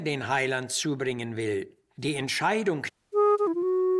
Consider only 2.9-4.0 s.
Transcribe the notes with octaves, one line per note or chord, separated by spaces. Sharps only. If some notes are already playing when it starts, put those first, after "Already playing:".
G#4
G#4
E4
F4
F#4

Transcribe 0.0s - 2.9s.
den Heiland zubringen will. Die Entscheidung,